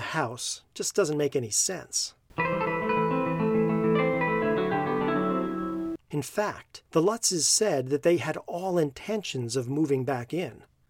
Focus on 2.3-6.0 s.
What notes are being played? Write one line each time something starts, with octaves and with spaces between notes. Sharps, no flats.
E3 B4
C5
G3
A4
E3 B4
A3
B4
E3
C4
E3
A3
E3
A3
E3
D5
C4 C5
E3
B4
A3
D3 E4
F#3 F#4
D3 G4
B3 G4
D3 D4
E4
F#3
C4